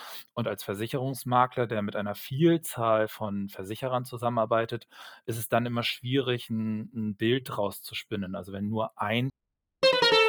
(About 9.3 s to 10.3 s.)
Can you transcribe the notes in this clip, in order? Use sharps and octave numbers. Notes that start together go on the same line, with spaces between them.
C5
B4
A#4
A4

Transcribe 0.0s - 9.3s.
Und als Versicherungsmakler, der mit einer Vielzahl von Versicherern zusammenarbeitet, ist es dann immer schwierig, ein, ein Bild draus zu spinnen. Also wenn nur ein